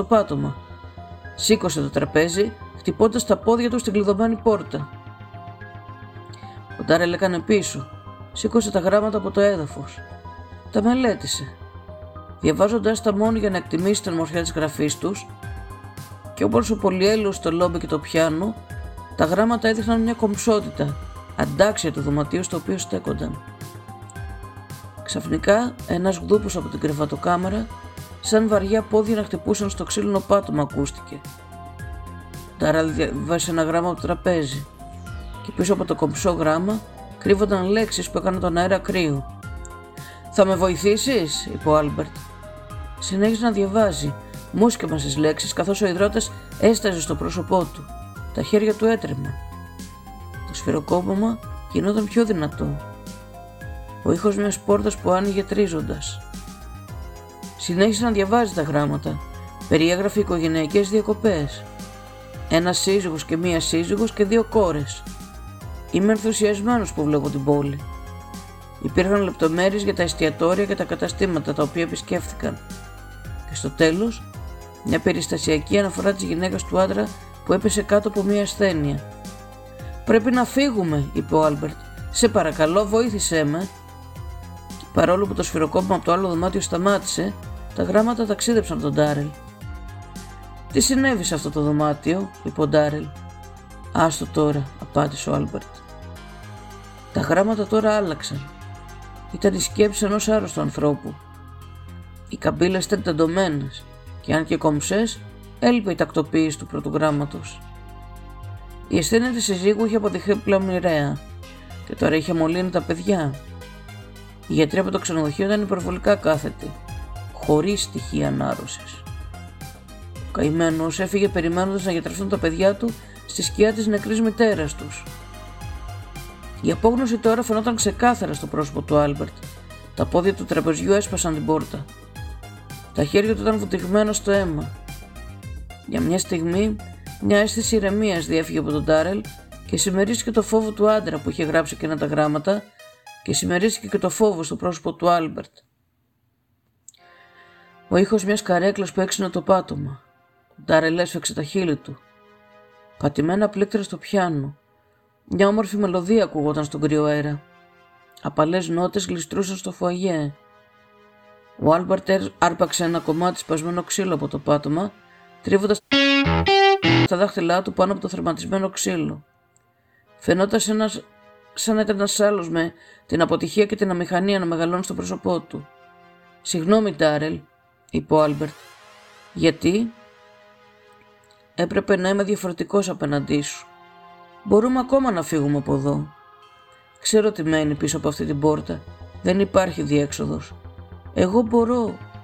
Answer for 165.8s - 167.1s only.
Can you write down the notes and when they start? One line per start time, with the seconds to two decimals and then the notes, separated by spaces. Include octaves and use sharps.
165.93 C#4
166.26 E2
166.48 G4
166.84 B2 E3